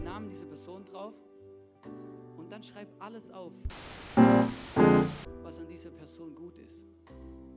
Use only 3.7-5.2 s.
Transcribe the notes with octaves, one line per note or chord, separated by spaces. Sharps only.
A#1 A#2 G3 C4
F2 D3 F3 G#3